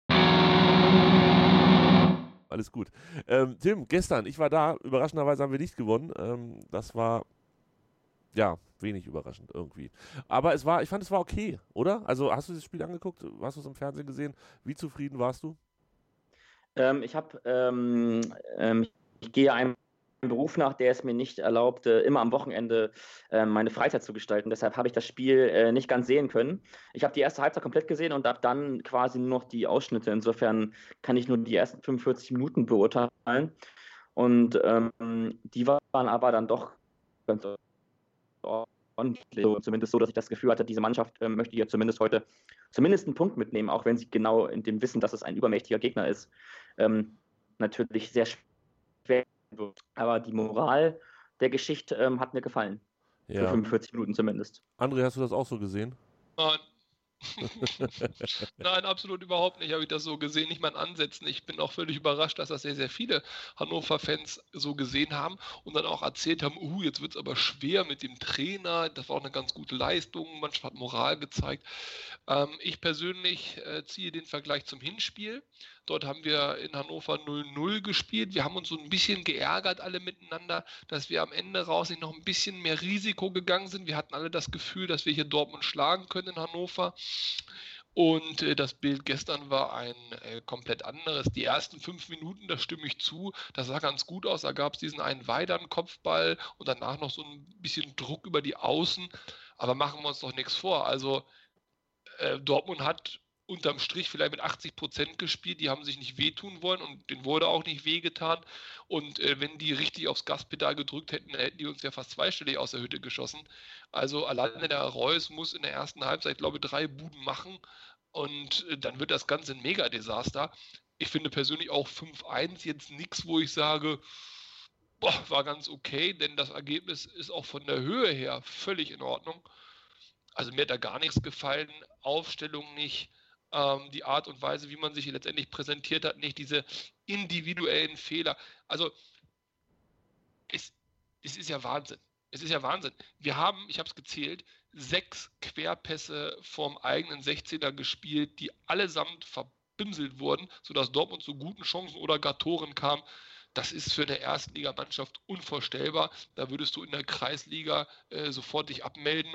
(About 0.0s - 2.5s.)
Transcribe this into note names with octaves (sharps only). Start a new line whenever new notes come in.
E2 F#3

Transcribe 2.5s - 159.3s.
Alles gut. Ähm, Tim, gestern, ich war da. Überraschenderweise haben wir nicht gewonnen. Ähm, das war, ja, wenig überraschend irgendwie. Aber es war, ich fand, es war okay, oder? Also, hast du das Spiel angeguckt? Hast du es im Fernsehen gesehen? Wie zufrieden warst du? Ähm, ich habe, ähm, ähm, ich gehe einem Beruf nach, der es mir nicht erlaubt, immer am Wochenende äh, meine Freizeit zu gestalten. Deshalb habe ich das Spiel äh, nicht ganz sehen können. Ich habe die erste Halbzeit komplett gesehen und habe dann quasi nur noch die Ausschnitte. Insofern kann ich nur die ersten 45 Minuten beurteilen. Und ähm, die waren aber dann doch ganz ordentlich. Zumindest so, dass ich das Gefühl hatte, diese Mannschaft äh, möchte ja zumindest heute zumindest einen Punkt mitnehmen, auch wenn sie genau in dem Wissen, dass es ein übermächtiger Gegner ist, ähm, natürlich sehr schwer aber die Moral der Geschichte ähm, hat mir gefallen. Ja. Für 45 Minuten zumindest. André, hast du das auch so gesehen? Nein. Nein, absolut überhaupt nicht. Habe ich das so gesehen, nicht mal in Ansätzen. Ich bin auch völlig überrascht, dass das sehr, sehr viele Hannover-Fans so gesehen haben und dann auch erzählt haben, uh, jetzt wird es aber schwer mit dem Trainer. Das war auch eine ganz gute Leistung. Manchmal hat Moral gezeigt. Ähm, ich persönlich äh, ziehe den Vergleich zum Hinspiel. Dort haben wir in Hannover 0-0 gespielt. Wir haben uns so ein bisschen geärgert alle miteinander, dass wir am Ende raus nicht noch ein bisschen mehr Risiko gegangen sind. Wir hatten alle das Gefühl, dass wir hier Dortmund schlagen können in Hannover. Und äh, das Bild gestern war ein äh, komplett anderes. Die ersten fünf Minuten, da stimme ich zu, das sah ganz gut aus. Da gab es diesen einen weiteren Kopfball und danach noch so ein bisschen Druck über die Außen. Aber machen wir uns doch nichts vor. Also äh, Dortmund hat unterm Strich vielleicht mit 80 Prozent gespielt, die haben sich nicht wehtun wollen und denen wurde auch nicht wehgetan. Und äh, wenn die richtig aufs Gaspedal gedrückt hätten, dann hätten die uns ja fast zweistellig aus der Hütte geschossen. Also alleine der Reus muss in der ersten Halbzeit, glaube ich, drei Buden machen und äh, dann wird das Ganze ein Mega-Desaster. Ich finde persönlich auch 5-1 jetzt nichts, wo ich sage, boah, war ganz okay, denn das Ergebnis ist auch von der Höhe her völlig in Ordnung. Also mir hat da gar nichts gefallen, Aufstellung nicht, ähm, die Art und Weise, wie man sich letztendlich präsentiert hat, nicht diese individuellen Fehler. Also es, es ist ja Wahnsinn. Es ist ja Wahnsinn. Wir haben, ich habe es gezählt, sechs Querpässe vom eigenen 16er gespielt, die allesamt verbimselt wurden, sodass Dortmund zu guten Chancen oder gar Toren kam. Das ist für eine Erstligamannschaft unvorstellbar. Da würdest du in der Kreisliga äh, sofort dich abmelden